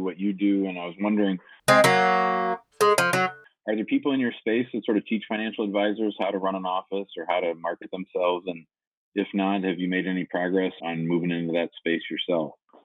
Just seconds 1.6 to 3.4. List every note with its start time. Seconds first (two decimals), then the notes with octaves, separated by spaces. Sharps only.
1.68 G#3 C4
1.84 F#3 A#3
2.81 G#3
2.98 F3
3.13 F#3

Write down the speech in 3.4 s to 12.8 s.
are there people in your space that sort of teach financial advisors how to run an office or how to market themselves? And if not, have you made any progress on moving into that space yourself?